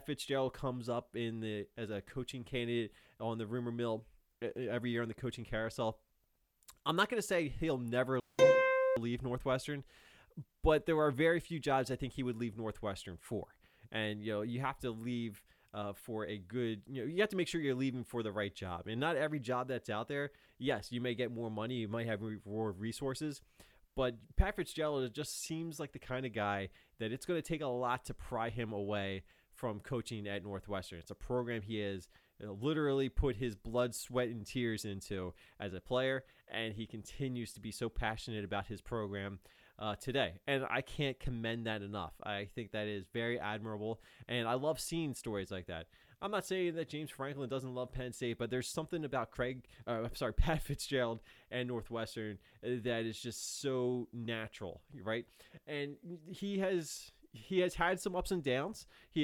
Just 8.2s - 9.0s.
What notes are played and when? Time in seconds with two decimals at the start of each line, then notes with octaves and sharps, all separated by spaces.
8.39 C5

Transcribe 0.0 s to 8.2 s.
Fitzgerald comes up in the as a coaching candidate on the rumor mill every year on the coaching carousel, I'm not going to say he'll never